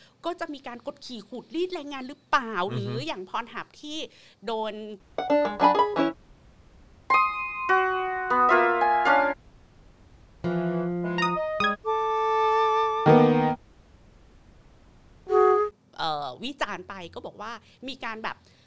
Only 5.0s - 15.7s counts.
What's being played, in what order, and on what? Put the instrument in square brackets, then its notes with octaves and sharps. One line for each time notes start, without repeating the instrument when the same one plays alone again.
[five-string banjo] F#5
D4
G#3
F#3 D4 G#5 B5
G#4 B5
E3 C#4 E4 C#5
[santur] C6 D#6
F#4
B3
A#3 F4 E5
G#5
C#4 D4 F5
[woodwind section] E3 [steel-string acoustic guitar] F3
[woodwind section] E3 G#3
[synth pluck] A#5 D#6
[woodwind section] D#5
[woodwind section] G3 [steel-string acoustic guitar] G#3 [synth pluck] D#6 G#6
[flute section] A4 D6
[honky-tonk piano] D#3 A#3 B3
[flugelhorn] F#4 [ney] G#4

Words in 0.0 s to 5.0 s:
ก็จะมีการกดขี่ขูดรีดแรงงานหรือเปล่า หรืออย่างพรหับที่โดน